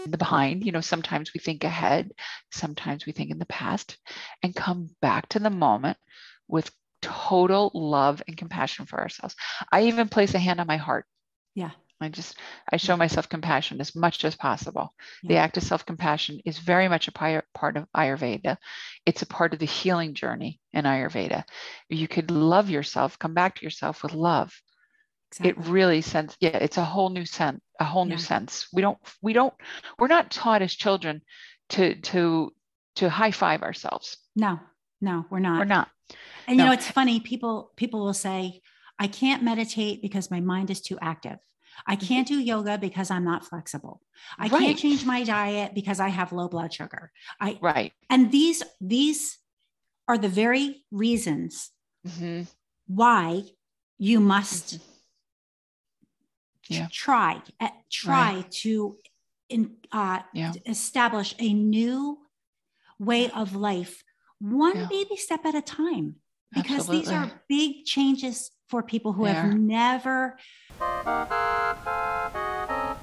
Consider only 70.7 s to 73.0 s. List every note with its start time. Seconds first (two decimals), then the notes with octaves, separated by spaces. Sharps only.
70.80 F4 C5 D5 D#5
71.06 A#3 D#4 G4 F5 F#5
71.30 G#4 A#4 F5 C6 E6 F#6
71.86 A4 C5 F5 G#5
72.34 F#4 G#4 D#5 F#5
72.68 C4 C#4 A4 D#5 G#5 A#5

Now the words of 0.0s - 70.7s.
the mm-hmm. behind. You know, sometimes we think ahead, sometimes we think in the past, and come back to the moment with total love and compassion for ourselves. I even place a hand on my heart. Yeah. I just I show mm-hmm. myself compassion as much as possible. Yeah. The act of self-compassion is very much a part of Ayurveda. It's a part of the healing journey in Ayurveda. You could love yourself, come back to yourself with love. Exactly. It really sense yeah, it's a whole new sense, a whole yeah. new sense. We don't we don't we're not taught as children to to to high five ourselves. No, no, we're not. We're not. And no. you know, it's funny. People people will say, "I can't meditate because my mind is too active. I mm-hmm. can't do yoga because I'm not flexible. I right. can't change my diet because I have low blood sugar." I right. And these these are the very reasons mm-hmm. why you must mm-hmm. Yeah. try eh, try right. to in, uh, yeah. establish a new way of life one yeah. baby step at a time because Absolutely. these are big changes for people who have never